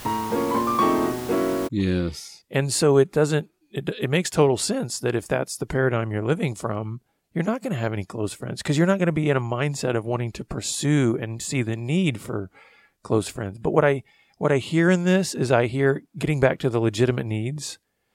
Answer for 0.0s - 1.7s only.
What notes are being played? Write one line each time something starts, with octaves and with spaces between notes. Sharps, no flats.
A2 A#5
F3 A#3 C#4
B5
A#2 C6
D6
F3 A3 C4 D#4 C#6
B2
F#3 A#3 C#4 E4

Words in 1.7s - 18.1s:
Yes. And so it doesn't, it, it makes total sense that if that's the paradigm you're living from, you're not going to have any close friends because you're not going to be in a mindset of wanting to pursue and see the need for close friends. But what I, what I hear in this is I hear getting back to the legitimate needs